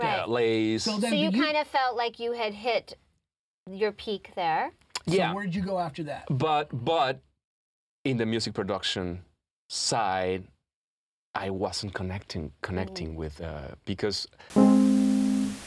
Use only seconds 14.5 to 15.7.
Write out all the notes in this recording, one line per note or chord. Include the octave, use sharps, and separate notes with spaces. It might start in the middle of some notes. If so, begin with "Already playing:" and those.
G#3 C4